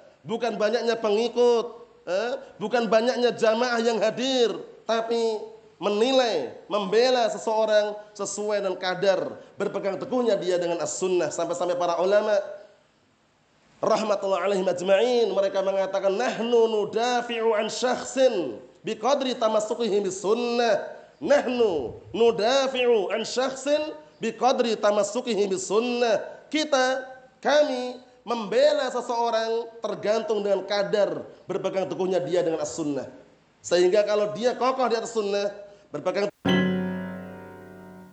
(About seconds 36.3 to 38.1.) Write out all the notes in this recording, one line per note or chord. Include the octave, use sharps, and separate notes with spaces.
G1 F#3 C4 G#6 B6 F#7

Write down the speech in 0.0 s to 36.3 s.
bukan banyaknya pengikut, eh, bukan banyaknya jamaah yang hadir, tapi menilai, membela seseorang sesuai dengan kadar berpegang teguhnya dia dengan as-sunnah sampai-sampai para ulama rahmatullah alaihi majma'in mereka mengatakan nahnu nudafi'u an syakhsin biqadri tamassukihi bis sunnah. Nahnu nudafi'u an syakhsin biqadri tamassukihi bis sunnah. Kita kami membela seseorang tergantung dengan kadar berpegang teguhnya dia dengan as-sunnah. Sehingga kalau dia kokoh di atas sunnah Berpegang